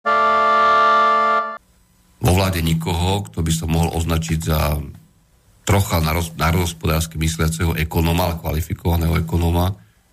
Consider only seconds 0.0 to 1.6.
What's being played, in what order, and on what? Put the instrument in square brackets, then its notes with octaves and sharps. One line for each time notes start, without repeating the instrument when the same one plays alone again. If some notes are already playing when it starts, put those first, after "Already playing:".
[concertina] A3 D5 F5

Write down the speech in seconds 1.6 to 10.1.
Vo vláde nikoho, kto by sa mohol označiť za trocha národospodársky mysliaceho ekonóma, ale kvalifikovaného ekonóma,